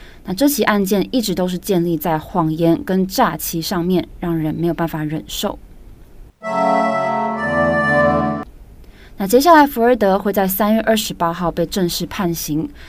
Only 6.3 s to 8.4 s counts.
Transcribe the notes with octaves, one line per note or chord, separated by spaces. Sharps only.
C#3 F#3 A3 E5
C#3 F#3 A3
E2 D3 A3 D5
E2 D3 A3